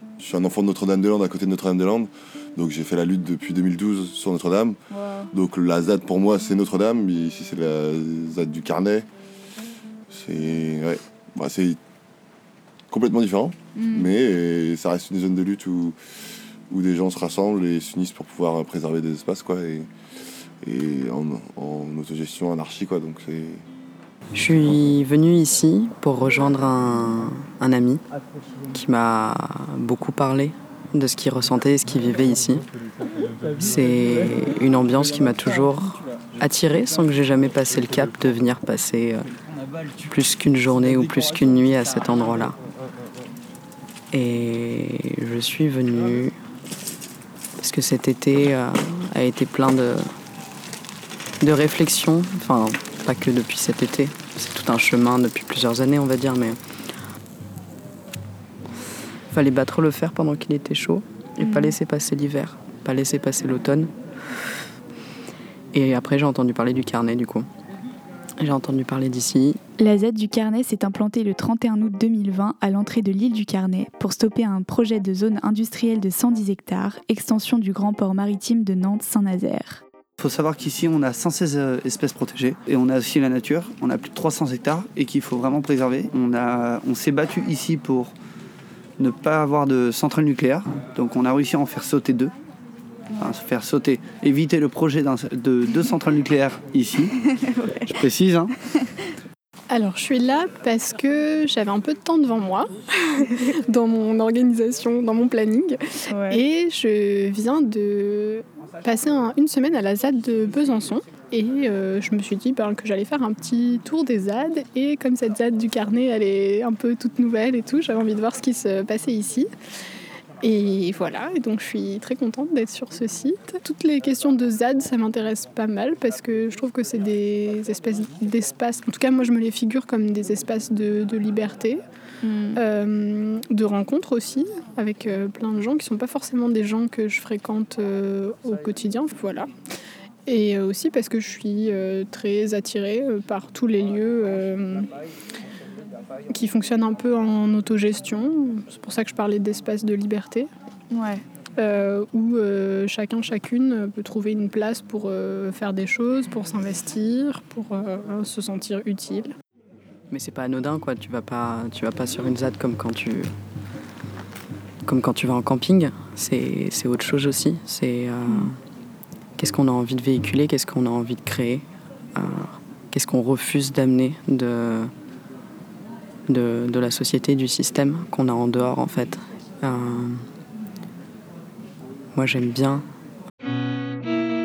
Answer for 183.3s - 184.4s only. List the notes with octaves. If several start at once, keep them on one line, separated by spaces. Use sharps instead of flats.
B2 B3 C#4
A#3 E4